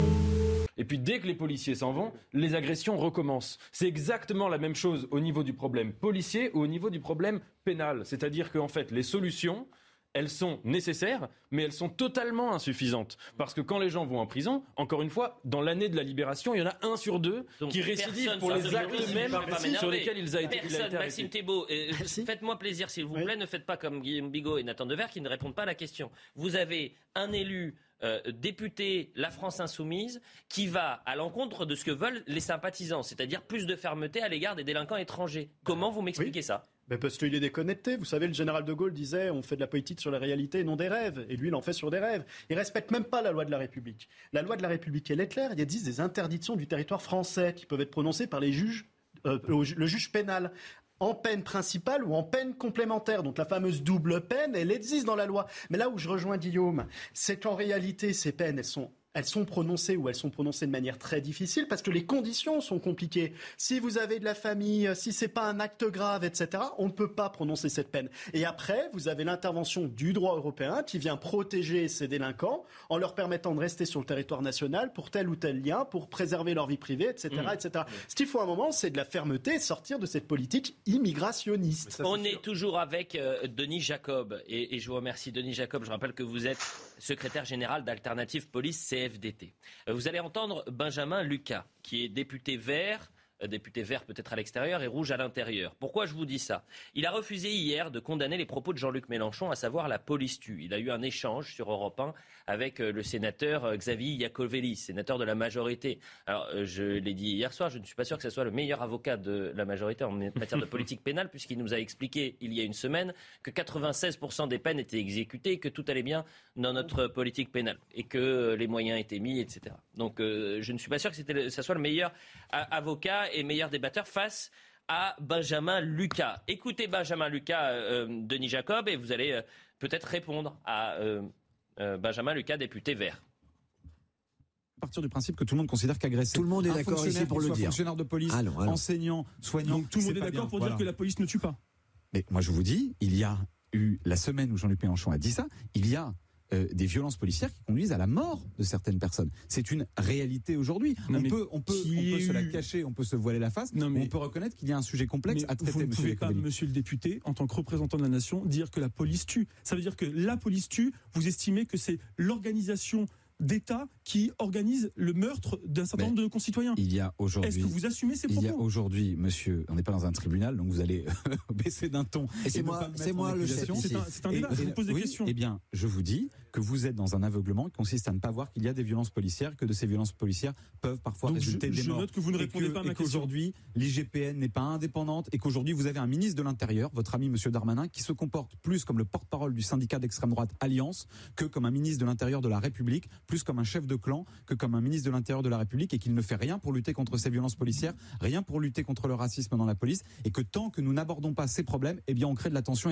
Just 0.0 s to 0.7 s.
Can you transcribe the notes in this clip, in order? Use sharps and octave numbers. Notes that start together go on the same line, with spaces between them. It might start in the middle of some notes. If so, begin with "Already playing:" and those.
Already playing: E2 D#3 G#3 A4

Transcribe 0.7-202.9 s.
Et puis dès que les policiers s'en vont, les agressions recommencent. C'est exactement la même chose au niveau du problème policier ou au niveau du problème pénal. C'est-à-dire qu'en fait, les solutions, elles sont nécessaires, mais elles sont totalement insuffisantes. Parce que quand les gens vont en prison, encore une fois, dans l'année de la libération, il y en a un sur deux Donc, qui récidivent personne pour les actes mêmes sur lesquels ils ont été, il a Personne, été Maxime. Thébault, euh, faites-moi plaisir s'il vous plaît, ne faites pas comme Guillaume Bigot et Nathan Dever qui ne répondent pas à la question. Vous avez un élu euh, député La France Insoumise qui va à l'encontre de ce que veulent les sympathisants, c'est-à-dire plus de fermeté à l'égard des délinquants étrangers. Comment vous m'expliquez ça? Ben parce qu'il est déconnecté. Vous savez, le général de Gaulle disait on fait de la politique sur la réalité et non des rêves. Et lui, il en fait sur des rêves. Il respecte même pas la loi de la République. La loi de la République, elle est claire. Il y a 10 des interdictions du territoire français qui peuvent être prononcées par les juges, euh, le juge pénal en peine principale ou en peine complémentaire. Donc la fameuse double peine, elle existe dans la loi. Mais là où je rejoins Guillaume, c'est qu'en réalité, ces peines, elles sont elles sont prononcées ou elles sont prononcées de manière très difficile parce que les conditions sont compliquées. Si vous avez de la famille, si c'est pas un acte grave, etc., on ne peut pas prononcer cette peine. Et après, vous avez l'intervention du droit européen qui vient protéger ces délinquants en leur permettant de rester sur le territoire national pour tel ou tel lien, pour préserver leur vie privée, etc., Mmh. etc. Ce qu'il faut à un moment, c'est de la fermeté, sortir de cette politique immigrationniste. On est toujours avec euh, Denis Jacob et, et je vous remercie Denis Jacob. Je rappelle que vous êtes secrétaire général d'Alternative Police Euh, Vous allez entendre Benjamin Lucas, qui est député vert. Euh, Député vert peut-être à l'extérieur et rouge à l'intérieur. Pourquoi je vous dis ça? Il a refusé hier de condamner les propos de Jean-Luc Mélenchon, à savoir la police tue. Il a eu un échange sur Europe 1 avec euh, le sénateur euh, Xavier Iacovelli, sénateur de la majorité. Alors, je l'ai dit hier soir, je ne suis pas sûr que ce soit le meilleur avocat de la majorité en matière de politique pénale, puisqu'il nous a expliqué il y a une semaine que 96% des peines étaient exécutées, que tout allait bien dans notre politique pénale et que les moyens étaient mis, etc. Donc, je ne suis pas sûr que ça soit le meilleur avocat et meilleur débatteur face à Benjamin Lucas. Écoutez Benjamin Lucas, euh, euh, Denis Jacob, et vous allez euh, peut-être répondre à euh, euh, Benjamin Lucas, député vert. partir du principe que tout le monde considère qu'agresser. Tout le monde est d'accord ici pour le soit dire. Fonctionnaire de police, Allons, allons. enseignant, soignant. Donc tout le monde est d'accord pour Voilà. dire que la police ne tue pas. Mais moi je vous dis, il y a eu la semaine où Jean-Luc Mélenchon a dit ça, il y a euh, des violences policières qui conduisent à la mort de certaines personnes. C'est une réalité aujourd'hui. On peut, on peut, qu'il on y peut ait se la cacher, on peut se voiler la face, Non, mais on peut reconnaître qu'il y a un sujet complexe Mais à traiter. vous ne pouvez pas, monsieur le député, en tant que représentant de la nation, dire que la police tue. Ça veut dire que la police tue, vous estimez que c'est l'organisation d'État qui organise le meurtre d'un certain Mais nombre de nos concitoyens. Il y a aujourd'hui. Est-ce que vous assumez ces Il y a propos aujourd'hui, monsieur, on n'est pas dans un tribunal, donc vous allez baisser d'un ton. Et c'est moi- c'est moi le chef. C'est un- Et- débat, je vous pose des oui, questions. Eh bien, je vous dis que vous êtes dans un aveuglement qui consiste à ne pas voir qu'il y a des violences policières, que de ces violences policières peuvent parfois Donc je- résulter des je morts. note que vous ne répondez pas à ma et question. qu'aujourd'hui, l'IGPN n'est pas indépendante et qu'aujourd'hui, vous avez un ministre de l'Intérieur, votre ami Monsieur Darmanin, qui se comporte plus comme le porte-parole du syndicat d'extrême droite Alliance que comme un ministre de l'Intérieur de la République, plus comme un chef de clan que comme un ministre de l'Intérieur de la République et qu'il ne fait rien pour lutter contre ces violences policières, rien pour lutter contre le racisme dans la police et que tant que nous n'abordons pas ces problèmes, eh bien on crée de la tension et